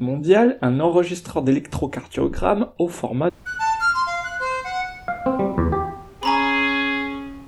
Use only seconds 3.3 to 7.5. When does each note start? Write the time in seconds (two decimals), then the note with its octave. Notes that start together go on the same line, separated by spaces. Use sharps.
3.46 F#6
3.59 A5
3.80 F6
3.94 C6
4.06 F5
4.23 F#6
4.39 C5
4.64 F#5
5.08 F5
5.26 C4
5.39 G3
5.58 E2
5.72 G4
6.23 C#4 G#4 G#5 A#5 B5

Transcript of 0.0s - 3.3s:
mondiale, un enregistreur d'électrocardiogramme au format